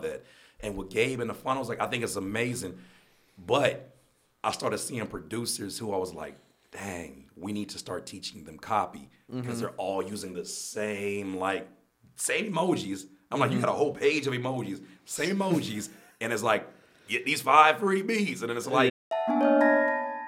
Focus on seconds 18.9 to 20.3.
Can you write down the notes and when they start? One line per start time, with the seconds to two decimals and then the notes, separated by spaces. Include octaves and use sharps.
19.11 E5 F#5 A5
19.27 A#3 B3 D4 G#5
19.41 C#5 D#5 F6
19.61 A5 B5 G#6 A#6
19.88 A5